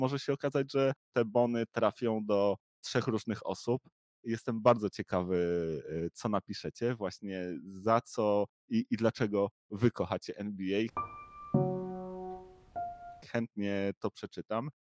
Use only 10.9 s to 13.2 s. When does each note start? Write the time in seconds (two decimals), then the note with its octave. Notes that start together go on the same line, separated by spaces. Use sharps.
10.97 D6
11.54 F#3
12.76 F5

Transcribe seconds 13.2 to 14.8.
Chętnie to przeczytam.